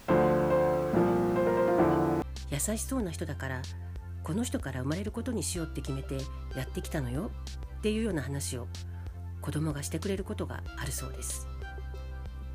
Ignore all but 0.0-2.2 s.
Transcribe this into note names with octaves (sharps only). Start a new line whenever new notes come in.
D2 D3 F3 C5
C5
C2 A#2 F3
C5
A#4
C5
F4
E2 D3 F3 E4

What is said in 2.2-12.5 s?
優しそうな人だからこの人から生まれることにしようって決めてやってきたのよっていうような話を子供がしてくれることがあるそうです。